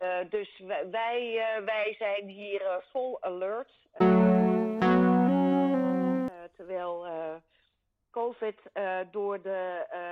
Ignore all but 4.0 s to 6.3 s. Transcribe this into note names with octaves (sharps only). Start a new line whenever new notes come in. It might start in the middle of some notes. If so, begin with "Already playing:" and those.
Already playing: F#3 A3
F#3 B3
C#4
C4